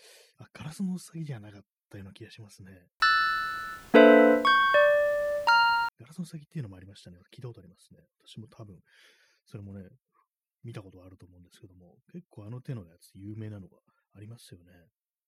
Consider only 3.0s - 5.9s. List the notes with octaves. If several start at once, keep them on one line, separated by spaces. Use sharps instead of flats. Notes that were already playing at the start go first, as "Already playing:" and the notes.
E6 F#6 A6
A#3 D4 A4 B4 C5 E5
C#6 G6
D5
A#5 F6